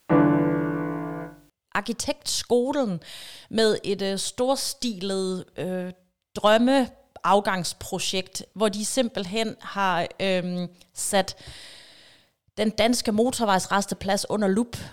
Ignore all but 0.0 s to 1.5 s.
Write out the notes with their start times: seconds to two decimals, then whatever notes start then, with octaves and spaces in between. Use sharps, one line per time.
0.09 G1 D3 E3 D4